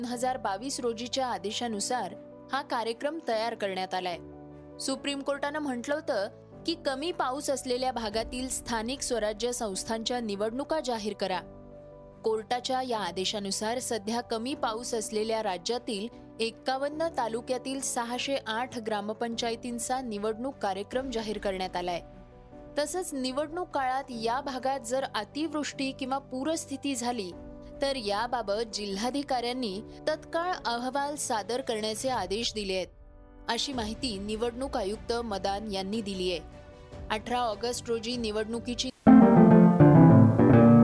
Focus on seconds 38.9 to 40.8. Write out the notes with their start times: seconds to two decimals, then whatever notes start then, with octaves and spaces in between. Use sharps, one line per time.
39.07 A3 C4
39.22 G3 A#3
39.36 F3 A3
39.51 F3 A3
39.80 D3 F3
39.95 C3 E3
40.10 A2 C3
40.39 G2 A#2
40.50 C3
40.53 A#2 D3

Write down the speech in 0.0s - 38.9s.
हजार बावीस रोजीच्या आदेशानुसार हा कार्यक्रम तयार करण्यात आलाय. सुप्रीम कोर्टानं म्हटलं होतं की कमी पाऊस असलेल्या भागातील स्थानिक स्वराज्य संस्थांच्या निवडणुका जाहीर करा. कोर्टाच्या या आदेशानुसार सध्या कमी पाऊस असलेल्या राज्यातील एक्कावन्न तालुक्यातील सहाशे आठ ग्रामपंचायतींचा निवडणूक कार्यक्रम जाहीर करण्यात आलाय. तसंच निवडणूक काळात या भागात जर अतिवृष्टी किंवा पूरस्थिती झाली तर याबाबत जिल्हाधिकाऱ्यांनी तत्काळ अहवाल सादर करण्याचे आदेश दिले आहेत. अशी माहिती निवडणूक आयुक्त मदान यांनी दिली आहे. अठरा ऑगस्ट रोजी निवडणुकीची